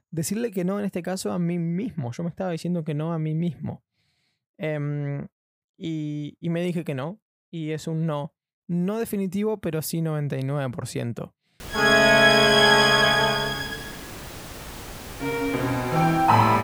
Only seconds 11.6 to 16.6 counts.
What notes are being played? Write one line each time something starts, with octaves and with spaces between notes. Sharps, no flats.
C#3 G#3 A3 G#6
C#3 A#4
B2 C4
E3 G5
A2 G3 B3 G#5 B5 E6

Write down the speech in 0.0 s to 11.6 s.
Decirle que no en este caso a mí mismo. Yo me estaba diciendo que no a mí mismo. Em, y, y, me dije que no. Y es un no. No definitivo, pero sí 99%.